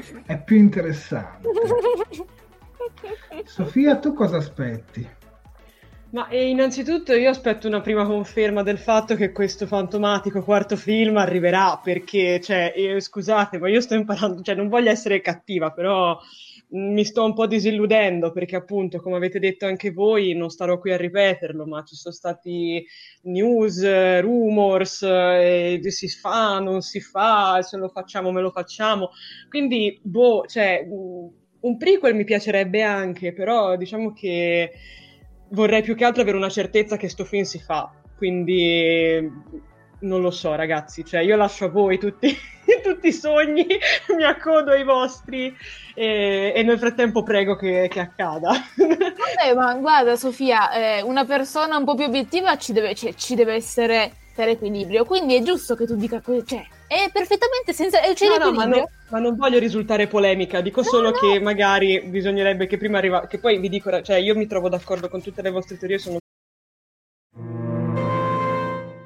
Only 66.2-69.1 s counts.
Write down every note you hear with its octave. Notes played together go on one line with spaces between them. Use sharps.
A#2 E3
F2 C5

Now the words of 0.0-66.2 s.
è più interessante. Sofia, tu cosa aspetti? Ma innanzitutto io aspetto una prima conferma del fatto che questo fantomatico quarto film arriverà, perché, cioè, eh, scusate, ma io sto imparando, cioè, non voglio essere cattiva, però mi sto un po' disilludendo, perché appunto, come avete detto anche voi, non starò qui a ripeterlo, ma ci sono stati news, rumors, eh, si fa, non si fa, se lo facciamo, me lo facciamo, quindi, boh, cioè un prequel mi piacerebbe anche, però diciamo che vorrei più che altro avere una certezza che sto film si fa. Quindi non lo so, ragazzi. Cioè, io lascio a voi tutti, tutti i sogni, mi accodo ai vostri e, e nel frattempo prego che, che accada. Vabbè, ma guarda, Sofia, eh, una persona un po' più obiettiva ci deve, cioè, ci deve essere per equilibrio. Quindi è giusto che tu dica, cioè, è perfettamente senza. C'è no, no, ma, no, ma, non voglio risultare polemica, dico no, solo no. che magari bisognerebbe che prima arriva. Che poi vi dico, cioè, io mi trovo d'accordo con tutte le vostre teorie, sono